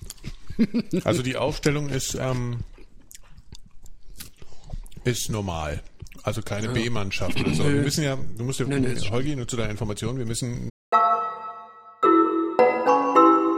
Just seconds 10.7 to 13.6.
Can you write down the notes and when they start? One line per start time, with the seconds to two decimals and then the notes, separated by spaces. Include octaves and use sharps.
10.92 A#4 F5 A5 C#6 E6
12.03 E4 F#4 G#4 A#4 E6
12.59 A4 B4 D5 F#5 A#5 B5
12.86 C#4 B4 G#5 B5 C#6
13.15 E4 G4 B4 C6 E6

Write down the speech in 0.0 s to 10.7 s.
Also die Aufstellung ist, ähm, ist normal. Also keine B-Mannschaft oder so. Wir müssen ja, du musst ja, nee, ist Holgi, nur zu deiner Information, wir müssen